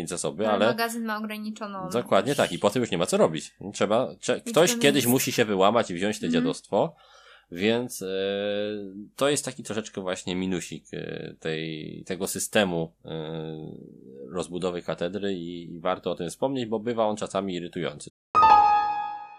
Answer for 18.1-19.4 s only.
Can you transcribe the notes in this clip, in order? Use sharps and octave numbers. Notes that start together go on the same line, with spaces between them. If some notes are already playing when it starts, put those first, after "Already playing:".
D#6
A5
G#5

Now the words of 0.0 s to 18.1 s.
mieć zasoby, ale ale magazyn ma ograniczoną... dokładnie tak. I potem już nie ma co robić. Trzeba, cze- ktoś to kiedyś musi się wyłamać i wziąć te Mhm. dziadostwo. Więc e, to jest taki troszeczkę właśnie minusik e, tej, tego systemu e, rozbudowy katedry i, i warto o tym wspomnieć, bo bywa on czasami irytujący.